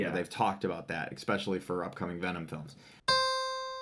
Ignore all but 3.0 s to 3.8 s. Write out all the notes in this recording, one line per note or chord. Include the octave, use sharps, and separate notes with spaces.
C5